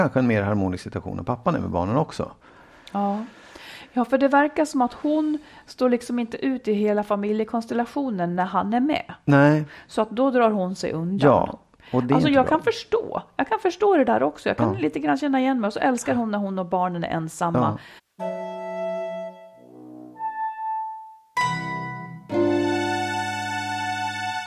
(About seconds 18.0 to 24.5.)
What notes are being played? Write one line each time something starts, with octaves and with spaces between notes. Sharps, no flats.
F#3 C#5 D#5 E5 A5
B1
A5
C2 E3 F#5 B5
G#2 D4 F4 F#5 A5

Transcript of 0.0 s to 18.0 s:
kanske en mer harmonisk situation när pappan är med barnen också. Ja. Ja, för det verkar som att hon står liksom inte ut i hela familjekonstellationen när han är med. Nej, Så att då drar hon sig undan. ja. Och det Alltså jag bra. kan förstå. Jag kan förstå det där också. Jag kan Ja. lite grann känna igen mig. Och så älskar hon när hon och barnen är ensamma.